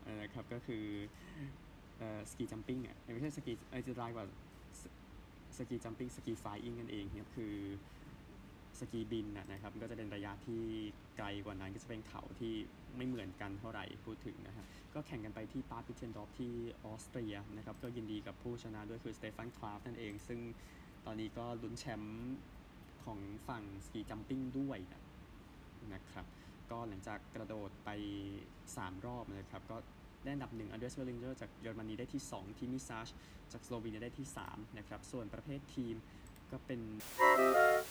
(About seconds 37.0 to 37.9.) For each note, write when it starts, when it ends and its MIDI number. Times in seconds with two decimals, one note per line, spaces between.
37.19 37.36 62
37.19 37.36 66
37.19 37.36 72
37.19 37.36 76
37.19 37.36 82
37.19 37.36 83
37.36 37.51 53
37.36 37.51 60
37.36 37.51 67
37.36 37.51 75
37.36 37.51 76
37.54 37.77 66
37.54 37.77 69
37.54 37.77 75
37.54 37.77 77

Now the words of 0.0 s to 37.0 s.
นะครับก็คือ ski jumping อะไม่ใช่สกีอันตรายกว่า ski jumping ski flying กันเองเนี่ยคือ สกีบินนะครับก็จะเป็นระยะที่ไกลกว่านั้นก็จะเป็นเขาที่ไม่เหมือนกันเท่าไหร่พูดถึงนะฮะก็แข่งกันไปที่บาดมิทเทินดอร์ฟที่ออสเตรียนะครับก็ยินดีกับผู้ชนะด้วยคือสเตฟานคราฟต์นั่นเอง ซึ่งตอนนี้ก็ลุ้นแชมป์ ของฝั่ง ski jumping ด้วยนะ นะครับก็หลังจากกระโดดไป 3 รอบนะครับก็ ได้อันดับหนึ่งอันเดรสเวลลิงเจอร์จากเยอรมนีได้ที่ 2 ทิมิซาช จากสโลวีเนียได้ที่3นะครับส่วนประเภททีม ก็เป็น